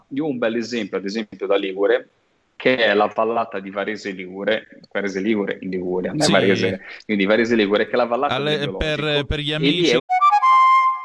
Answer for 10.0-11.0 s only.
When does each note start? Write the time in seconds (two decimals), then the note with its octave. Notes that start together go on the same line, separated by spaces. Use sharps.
10.10 F#5
10.20 D6
10.31 G#5
10.42 C6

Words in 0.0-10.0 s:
Io ho un bel esempio, ad esempio da Ligure, che è la vallata di Varese Ligure, Varese Ligure in Liguria, sì. Varese, quindi Varese Ligure, che è la vallata alle, per, per, gli amici è...